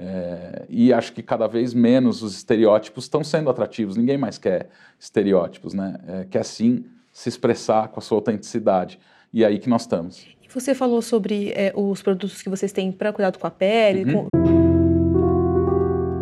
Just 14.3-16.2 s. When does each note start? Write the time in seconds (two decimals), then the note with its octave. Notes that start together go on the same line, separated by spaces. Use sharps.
14.33 F2 C3 F3 E4
15.14 F#4
15.22 F4
15.55 F#4
15.67 G4